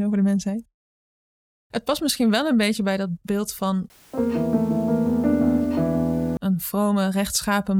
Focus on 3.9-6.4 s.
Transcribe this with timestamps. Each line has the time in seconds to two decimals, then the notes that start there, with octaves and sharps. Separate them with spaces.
4.13 C4
4.17 E2 A#3
4.35 E3
4.53 E3 A3
4.70 E3
4.88 E3 A#3
5.06 E2
5.24 E2 D4
5.41 E2
5.59 E2
5.77 E3
5.94 E2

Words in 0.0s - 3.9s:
over de mensheid. Het past misschien wel een beetje bij dat beeld van